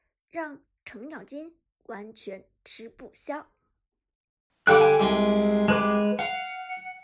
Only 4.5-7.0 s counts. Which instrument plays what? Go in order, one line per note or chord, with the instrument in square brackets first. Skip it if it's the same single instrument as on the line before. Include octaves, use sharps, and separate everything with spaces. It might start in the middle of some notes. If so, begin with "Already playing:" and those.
[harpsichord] D3 G3 D6 [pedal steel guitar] F5 G5 F#6
[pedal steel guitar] G#5
[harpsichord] C2 C3 [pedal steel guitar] G#3
[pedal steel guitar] G#3 B4 D6
[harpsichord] F5 [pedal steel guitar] F#5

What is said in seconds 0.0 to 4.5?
让。程咬金完全吃不消，